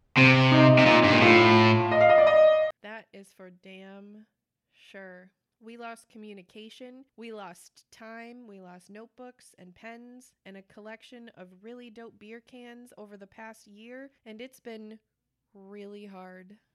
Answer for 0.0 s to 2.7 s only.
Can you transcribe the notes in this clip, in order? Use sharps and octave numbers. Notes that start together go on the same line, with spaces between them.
C3 C4
D#4
C3
A#2
G2
A#2
A2 F4
D#5
F5
D#5
D5
D#5